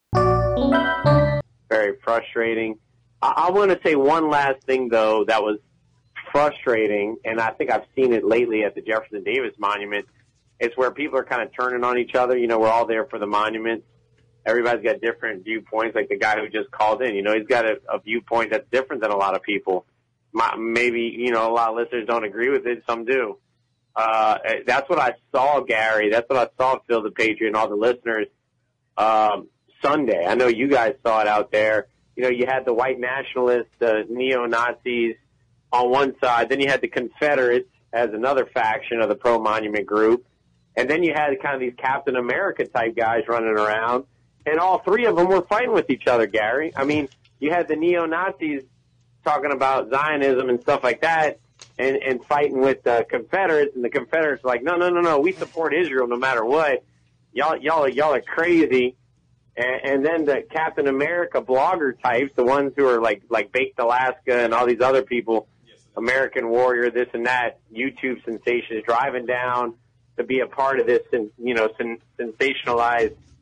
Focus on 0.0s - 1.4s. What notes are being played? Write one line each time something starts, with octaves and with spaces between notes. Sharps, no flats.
A#1 F#4 D5
B3 C#4
E5 F#5 B5 G6
C#2 D4 D5
B6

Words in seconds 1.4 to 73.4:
Very frustrating. I, I want to say one last thing though that was frustrating, and I think I've seen it lately at the Jefferson Davis Monument. It's where people are kind of turning on each other. You know, we're all there for the monument. Everybody's got different viewpoints. Like the guy who just called in, you know, he's got a, a viewpoint that's different than a lot of people. My, maybe you know a lot of listeners don't agree with it. Some do. Uh, that's what I saw, Gary. That's what I saw, Phil the Patriot, and all the listeners. Um, Sunday. I know you guys saw it out there. You know, you had the white nationalists, the neo Nazis on one side. Then you had the Confederates as another faction of the pro monument group. And then you had kind of these Captain America type guys running around. And all three of them were fighting with each other, Gary. I mean, you had the neo Nazis talking about Zionism and stuff like that and, and fighting with the Confederates and the Confederates like, no, no, no, no, we support Israel no matter what. Y'all, y'all, y'all are crazy. And, and then the Captain America blogger types, the ones who are like, like Baked Alaska and all these other people, American Warrior, this and that, YouTube sensations driving down to be a part of this, and you know, sen- sensationalized